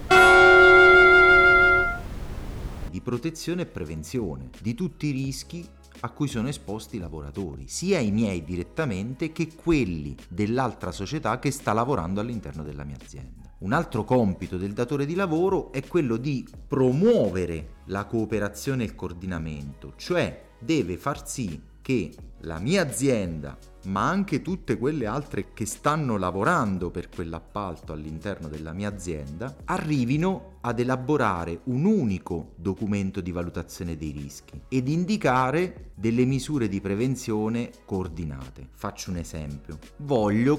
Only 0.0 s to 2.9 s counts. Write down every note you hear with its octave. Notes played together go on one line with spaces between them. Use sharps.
A2 F#4 F5